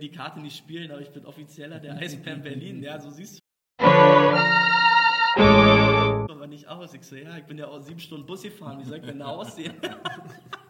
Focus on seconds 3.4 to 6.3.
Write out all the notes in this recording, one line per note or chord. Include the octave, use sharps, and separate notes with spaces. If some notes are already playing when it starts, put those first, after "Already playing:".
D3 F3 D4 B4 C#5
A#5 F6
A1 G#3 A4 C#5 D6